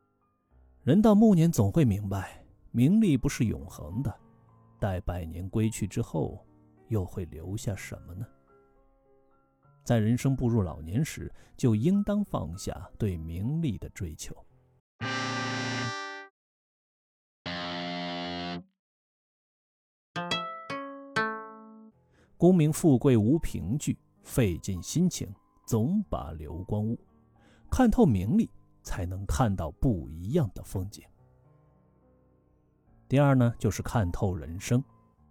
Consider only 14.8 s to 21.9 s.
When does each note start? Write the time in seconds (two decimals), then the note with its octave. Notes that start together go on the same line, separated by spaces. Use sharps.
15.02 A#2 C4 D4 G4
17.46 F2
20.16 F3
20.31 E5
20.70 C#4
21.16 A3